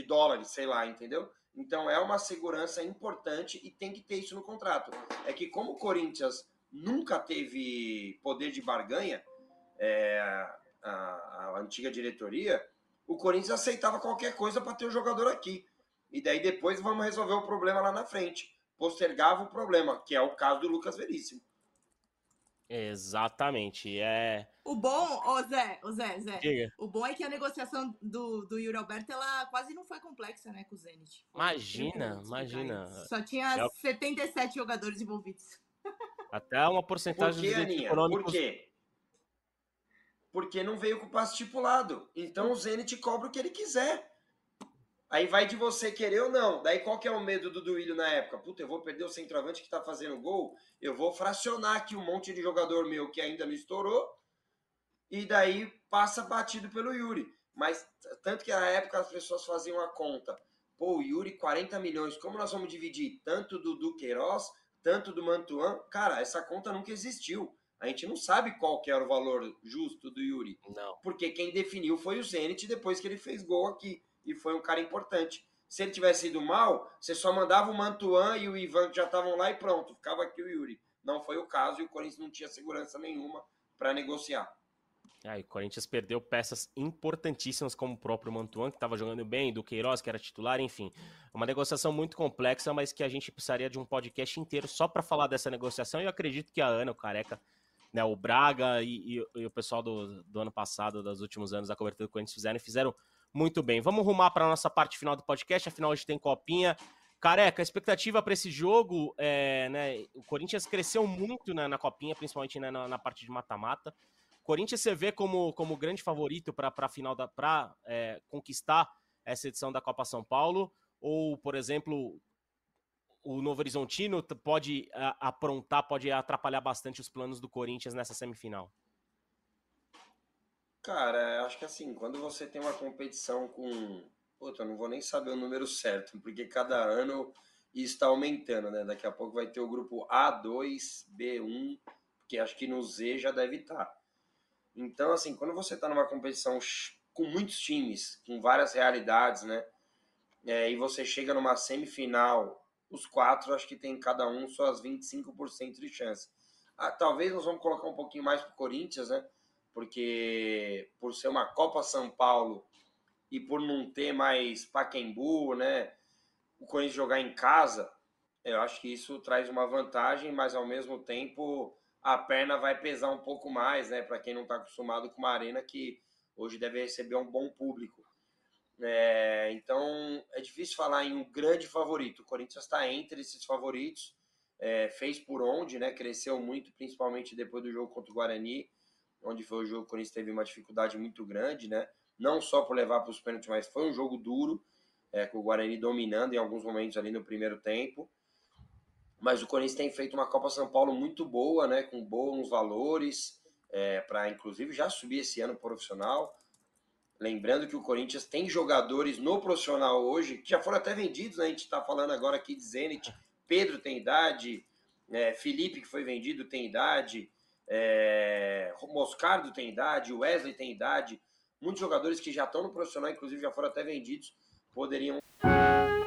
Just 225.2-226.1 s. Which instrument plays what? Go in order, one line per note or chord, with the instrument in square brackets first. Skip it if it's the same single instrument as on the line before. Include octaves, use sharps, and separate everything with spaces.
[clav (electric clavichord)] B1 F2 [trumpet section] C#4 F#5 [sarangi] G#4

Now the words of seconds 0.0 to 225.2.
dólares, sei lá, entendeu? Então é uma segurança importante e tem que ter isso no contrato. É que como o Corinthians nunca teve poder de barganha, é, a, a, antiga diretoria, o Corinthians aceitava qualquer coisa para ter o jogador aqui. E daí depois vamos resolver o problema lá na frente. Postergava o problema, que é o caso do Lucas Veríssimo. Exatamente. É. O bom, ô Zé, ô Zé, Zé. Diga. O bom é que a negociação do, do Yuri Alberto ela quase não foi complexa, né, com o Zenit. Imagina, imagina. Só tinha é... 77 jogadores envolvidos. Até uma porcentagem Por que, Aninha? Econômicos... Por quê? Porque não veio com o passo estipulado. Então o Zenit cobra o que ele quiser. Aí vai de você querer ou não. Daí qual que é o medo do Duílio na época? Puta, eu vou perder o centroavante que tá fazendo gol, eu vou fracionar aqui um monte de jogador meu que ainda não estourou, e daí passa batido pelo Yuri. Mas tanto que na época as pessoas faziam a conta. Pô, Yuri, 40 milhões, como nós vamos dividir tanto do Duqueiroz tanto do Mantuan, cara, essa conta nunca existiu. A gente não sabe qual que era o valor justo do Yuri. Não. Porque quem definiu foi o Zenit depois que ele fez gol aqui. E foi um cara importante. Se ele tivesse ido mal, você só mandava o Mantuan e o Ivan que já estavam lá e pronto. Ficava aqui o Yuri. Não foi o caso e o Corinthians não tinha segurança nenhuma para negociar. É, o Corinthians perdeu peças importantíssimas, como o próprio Mantuan, que estava jogando bem, do Queiroz, que era titular, enfim. Uma negociação muito complexa, mas que a gente precisaria de um podcast inteiro só para falar dessa negociação. E eu acredito que a Ana, o Careca, né, o Braga e, e, e o pessoal do, do, ano passado, dos últimos anos da cobertura do Corinthians fizeram fizeram muito bem. Vamos rumar para a nossa parte final do podcast, afinal hoje tem copinha. Careca, a expectativa para esse jogo, é, né, o Corinthians cresceu muito né, na copinha, principalmente né, na, na parte de mata-mata. Corinthians você vê como, como grande favorito para a final para é, conquistar essa edição da Copa São Paulo? Ou, por exemplo, o Novo Horizontino pode aprontar, pode atrapalhar bastante os planos do Corinthians nessa semifinal? Cara, acho que assim, quando você tem uma competição com. Puta, eu não vou nem saber o número certo, porque cada ano está aumentando, né? Daqui a pouco vai ter o grupo A2, B1, que acho que no Z já deve estar. Tá. Então, assim, quando você está numa competição com muitos times, com várias realidades, né? É, e você chega numa semifinal, os quatro acho que tem cada um suas 25% de chance. Ah, talvez nós vamos colocar um pouquinho mais para o Corinthians, né? Porque por ser uma Copa São Paulo e por não ter mais Paquembu, né? O Corinthians jogar em casa, eu acho que isso traz uma vantagem, mas ao mesmo tempo a perna vai pesar um pouco mais, né? Para quem não está acostumado com uma arena que hoje deve receber um bom público. É, então é difícil falar em um grande favorito. O Corinthians está entre esses favoritos, é, fez por onde, né? Cresceu muito, principalmente depois do jogo contra o Guarani, onde foi o jogo que o Corinthians teve uma dificuldade muito grande, né? Não só por levar para os pênaltis, mas foi um jogo duro, é, com o Guarani dominando em alguns momentos ali no primeiro tempo. Mas o Corinthians tem feito uma Copa São Paulo muito boa, né? Com bons valores, é, para inclusive já subir esse ano profissional. Lembrando que o Corinthians tem jogadores no profissional hoje que já foram até vendidos, né? A gente está falando agora aqui de Zenit. Pedro tem idade, é, Felipe, que foi vendido, tem idade, é, Moscardo tem idade, Wesley tem idade. Muitos jogadores que já estão no profissional, inclusive já foram até vendidos, poderiam